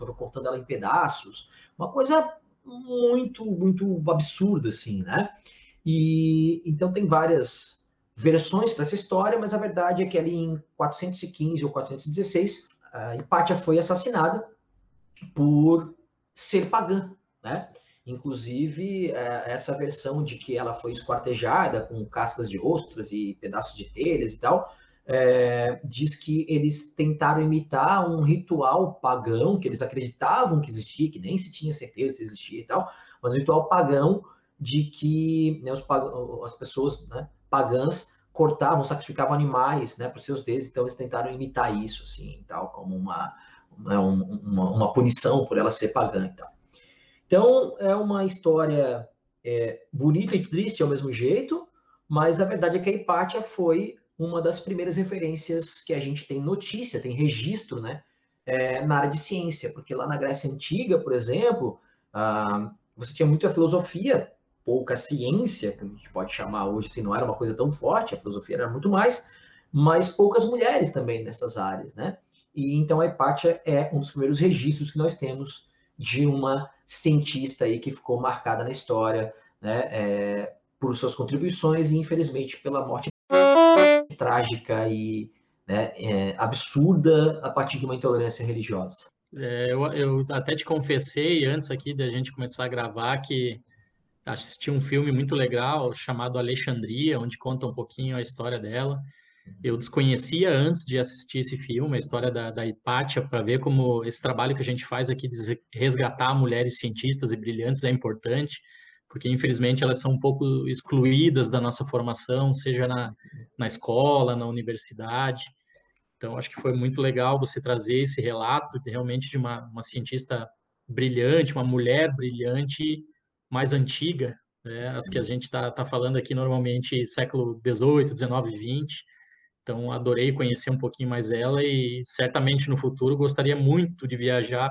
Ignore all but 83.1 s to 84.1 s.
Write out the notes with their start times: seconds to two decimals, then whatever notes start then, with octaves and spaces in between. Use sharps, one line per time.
83.33 F#3 C#4
83.55 E4
83.76 F#3 D4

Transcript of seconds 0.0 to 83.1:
foram cortando ela em pedaços. Uma coisa muito, muito absurda, assim, né? E então tem várias versões para essa história, mas a verdade é que ali em 415 ou 416 a Hipátia foi assassinada por ser pagã, né? Inclusive, é, essa versão de que ela foi esquartejada com cascas de ostras e pedaços de telhas e tal, é, diz que eles tentaram imitar um ritual pagão que eles acreditavam que existia, que nem se tinha certeza se existia e tal, mas um ritual pagão de que né, os, as pessoas né, pagãs cortavam, sacrificavam animais, né, para os seus deuses, então eles tentaram imitar isso, assim, tal, como uma, uma, uma, uma punição por ela ser pagã e tal. Então, é uma história é, bonita e triste ao mesmo jeito, mas a verdade é que a Hipátia foi uma das primeiras referências que a gente tem notícia, tem registro, né, é, na área de ciência, porque lá na Grécia Antiga, por exemplo, ah, você tinha muita filosofia pouca ciência, que a gente pode chamar hoje, se não era uma coisa tão forte, a filosofia era muito mais, mas poucas mulheres também nessas áreas, né? E então a Hipátia é um dos primeiros registros que nós temos de uma cientista aí que ficou marcada na história, né, é, por suas contribuições e infelizmente pela morte